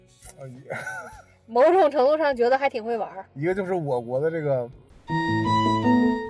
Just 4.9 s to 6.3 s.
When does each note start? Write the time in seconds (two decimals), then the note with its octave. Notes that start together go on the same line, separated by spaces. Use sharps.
5.09 E3 A#5
5.28 A2
5.46 A2 B5
5.66 A3
5.84 B3 A#5
6.02 A4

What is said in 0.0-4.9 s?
呃，一某种程度上觉得还挺会玩儿，一个就是我国的这个